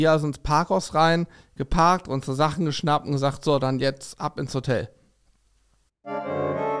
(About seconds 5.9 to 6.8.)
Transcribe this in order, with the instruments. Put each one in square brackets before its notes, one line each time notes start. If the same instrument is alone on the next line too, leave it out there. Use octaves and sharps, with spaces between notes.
[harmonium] C#3 G#3 D4 D5 F5
F#2 D3 G#3 C#4 C5
C#4 D4 A4 D#5 E5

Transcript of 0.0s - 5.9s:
Wir also ins Parkhaus rein, geparkt, unsere Sachen geschnappt und gesagt, so, dann jetzt ab ins Hotel.